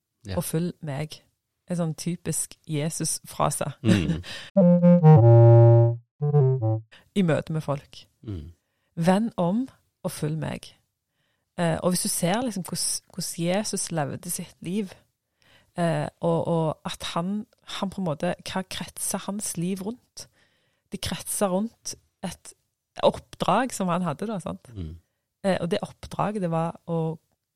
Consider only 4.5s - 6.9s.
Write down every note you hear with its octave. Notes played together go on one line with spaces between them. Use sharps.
G3
F3
F3
D#3
A2
A#2
D3
D3
C3
A2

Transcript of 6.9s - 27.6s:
i møte med folk. Mm. Venn om og følg meg. Eh, og hvis du ser liksom hvordan, hvordan Jesus levde sitt liv, eh, og, og at han, han på en måte Hva kretser hans liv rundt? Det kretser rundt et oppdrag som han hadde, da. sant? Mm. Eh, og det oppdraget, det var å